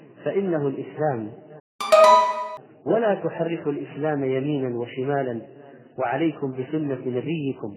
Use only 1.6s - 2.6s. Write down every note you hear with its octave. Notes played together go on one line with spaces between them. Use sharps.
D6
D#5
B5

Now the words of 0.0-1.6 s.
فإنه الإسلام.